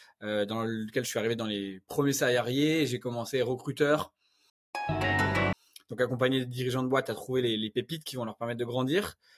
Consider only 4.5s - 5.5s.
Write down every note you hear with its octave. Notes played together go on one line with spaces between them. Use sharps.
G#5
G1 D#3 A3 F#4 E5
G#3 C4 C#4 A#5
C3 G3 A4 B4
F#2 B2 E3 E4 F#4 C5 D5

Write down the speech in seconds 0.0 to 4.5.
dans lequel je suis arrivé dans les premiers salariés, j'ai commencé recruteur